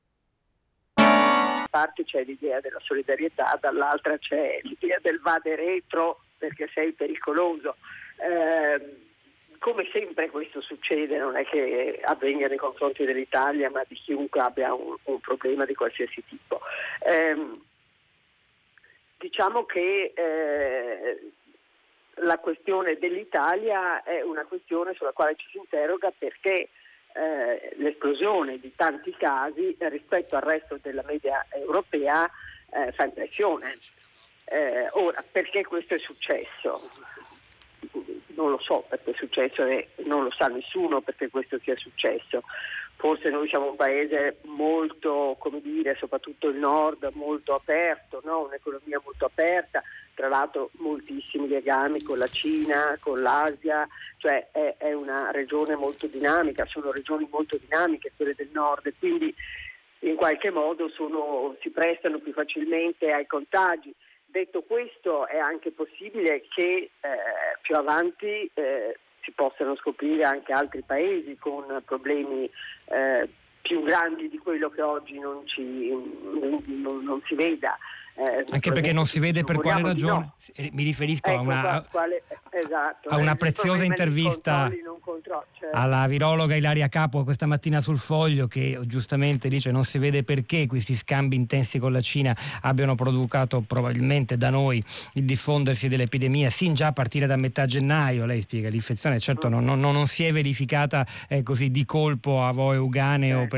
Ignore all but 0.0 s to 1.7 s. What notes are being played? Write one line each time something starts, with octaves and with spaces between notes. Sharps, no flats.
A3 B3 C#4 D4 A#5 D6